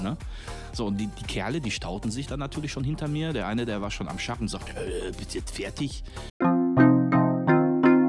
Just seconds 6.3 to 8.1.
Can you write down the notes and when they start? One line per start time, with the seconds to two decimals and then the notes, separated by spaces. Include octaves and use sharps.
6.41 F3 C4 F4
6.77 C3 F3 C4 D#4
7.12 C3 F3 C4 D#4
7.47 D#3 C4 F4
7.83 D#3 C4 F4